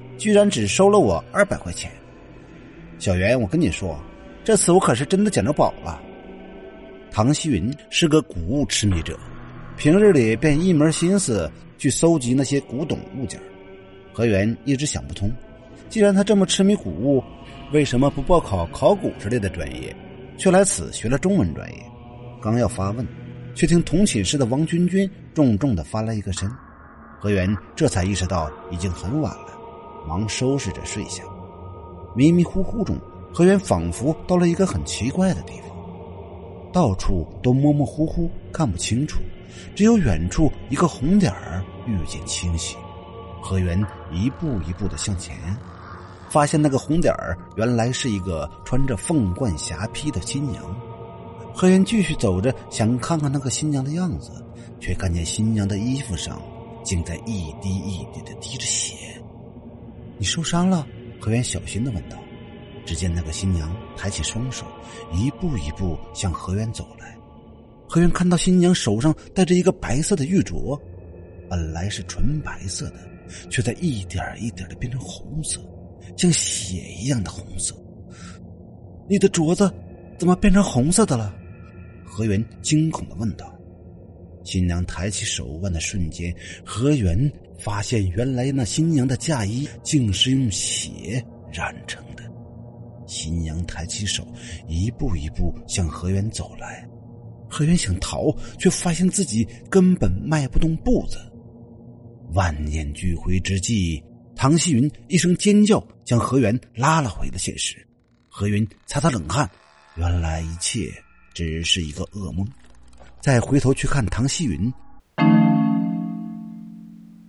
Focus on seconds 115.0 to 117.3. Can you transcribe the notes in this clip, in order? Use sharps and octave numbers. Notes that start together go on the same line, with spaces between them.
D#3 F3 A3 C#4 D#4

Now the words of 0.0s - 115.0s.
居然只收了我二百块钱。”小袁，我跟你说，这次我可是真的捡着宝了。唐希云是个古物痴迷者，平日里便一门心思去搜集那些古董物件。何源一直想不通。既然他这么痴迷古物，为什么不报考考古之类的专业，却来此学了中文专业？刚要发问，却听同寝室的王君君重重的翻了一个身。何源这才意识到已经很晚了，忙收拾着睡下。迷迷糊糊中，何源仿佛到了一个很奇怪的地方，到处都模模糊糊，看不清楚，只有远处一个红点儿愈见清晰。何源一步一步的向前，发现那个红点儿原来是一个穿着凤冠霞帔的新娘。何源继续走着，想看看那个新娘的样子，却看见新娘的衣服上竟在一滴一滴的滴着血。你受伤了？何源小心的问道。只见那个新娘抬起双手，一步一步向何源走来。何源看到新娘手上戴着一个白色的玉镯，本来是纯白色的，却在一点一点的变成红色，像血一样的红色。你的镯子怎么变成红色的了？何源惊恐的问道。新娘抬起手腕的瞬间，何源发现原来那新娘的嫁衣竟是用血染成新娘抬起手，一步一步向何源走来。何源想逃，却发现自己根本迈不动步子。万念俱灰之际，唐希云一声尖叫，将何源拉了回了现实。何云擦擦冷汗，原来一切只是一个噩梦。再回头去看唐希云，